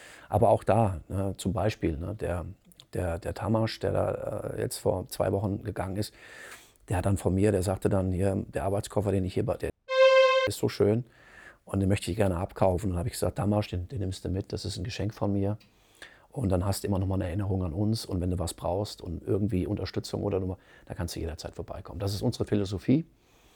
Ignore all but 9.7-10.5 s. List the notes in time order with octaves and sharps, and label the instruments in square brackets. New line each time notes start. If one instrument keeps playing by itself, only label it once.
[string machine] C5